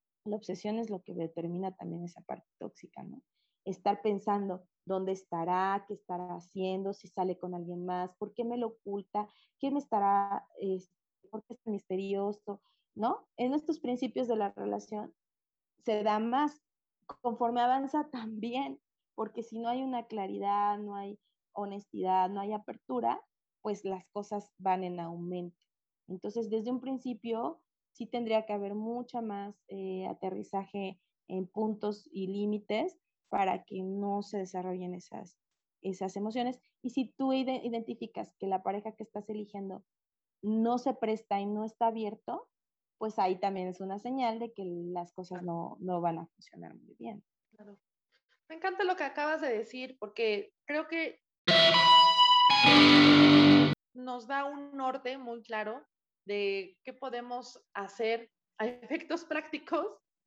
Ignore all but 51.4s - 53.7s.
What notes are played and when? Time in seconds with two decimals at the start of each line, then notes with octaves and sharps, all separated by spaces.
51.48 F3 E5
51.74 B5
52.50 B2 G#5
52.66 D3 B3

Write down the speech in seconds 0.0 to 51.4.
La obsesión es lo que determina también esa parte tóxica, ¿no? Estar pensando dónde estará, qué estará haciendo, si sale con alguien más, por qué me lo oculta, me estará, este, por qué es misterioso, ¿no? En estos principios de la relación se da más. Conforme avanza también porque si no hay una claridad, no hay honestidad, no hay apertura, pues las cosas van en aumento. Entonces, desde un principio, sí tendría que haber mucha más eh, aterrizaje en puntos y límites para que no se desarrollen esas, esas emociones. Y si tú identificas que la pareja que estás eligiendo no se presta y no está abierto, pues ahí también es una señal de que las cosas no, no van a funcionar muy bien. Me encanta lo que acabas de decir porque creo que